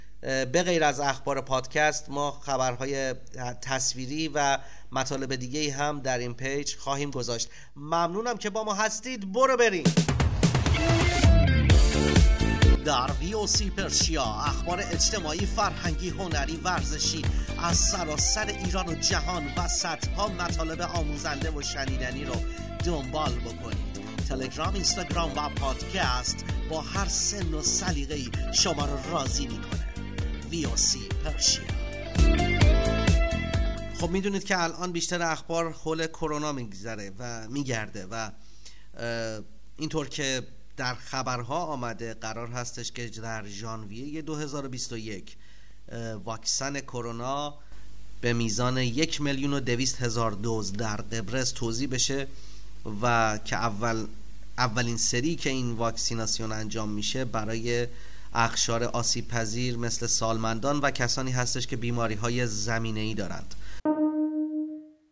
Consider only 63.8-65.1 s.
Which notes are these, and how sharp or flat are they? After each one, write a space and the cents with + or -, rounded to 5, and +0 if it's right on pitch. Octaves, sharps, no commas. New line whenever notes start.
D#4 -20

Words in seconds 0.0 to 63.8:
به غیر از اخبار پادکست ما خبرهای تصویری و مطالب دیگه هم در این page خواهیم گذاشت. ممنونم که با ما هستید. برو بریم. در وی او سی پرشیا اخبار اجتماعی فرهنگی هنری ورزشی از سراسر ایران و جهان و صدها مطالب آموزنده و شنیدنی رو دنبال بکنید. تلگرام اینستاگرام و پادکست با هر سن و سلیقه‌ای شما رو راضی می‌کنه. ویوسی پرشیا خب می‌دونید که الان بیشتر اخبار حول کرونا میگذره و میگرده و اینطور که در خبرها آمده قرار هستش که در ژانویه 2021 واکسن کرونا به میزان یک میلیون و دویست هزار دوز در قبرس توضیح بشه. و که اول اولین سری که این واکسیناسیون انجام میشه برای اخشار آسیب پذیر مثل سالمندان و کسانی هستش که بیماری های زمینه ای دارند.